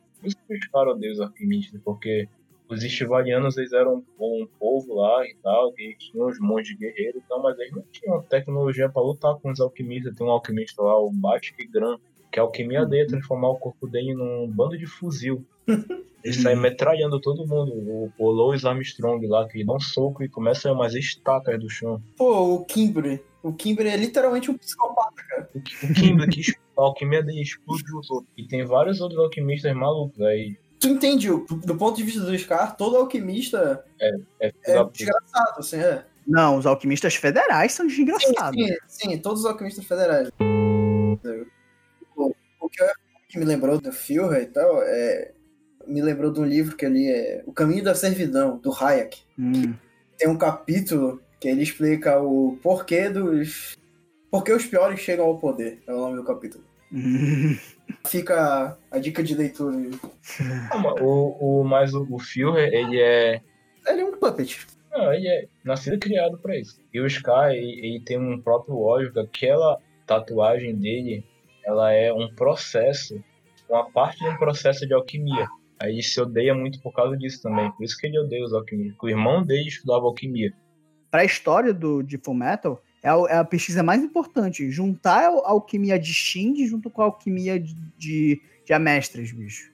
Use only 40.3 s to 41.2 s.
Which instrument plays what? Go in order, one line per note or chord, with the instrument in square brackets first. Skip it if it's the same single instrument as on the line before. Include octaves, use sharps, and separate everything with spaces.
[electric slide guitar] G#2 A4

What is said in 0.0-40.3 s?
Por isso que os caras odeiam os alquimistas, porque os estivalianos eles eram um, um povo lá e tal, que tinham os monges guerreiros e tal, mas eles não tinham tecnologia pra lutar com os alquimistas. Tem um alquimista lá, o Batik Gran, que a alquimia dele é transformar o corpo dele num bando de fuzil. Ele sai metralhando todo mundo. O, o Louis Armstrong lá, que dá um soco e começa a umas estacas do chão. Pô, o Kimbre. O Kimbre é literalmente um psicopata, cara. O, o Kimber, que a alquimia dele explodiu todo. E tem vários outros alquimistas malucos aí. Tu entende, do ponto de vista do Scar, todo alquimista É é puta. desgraçado, assim, é. Não, os alquimistas federais são Sim, desgraçados. sim, sim, todos os alquimistas federais.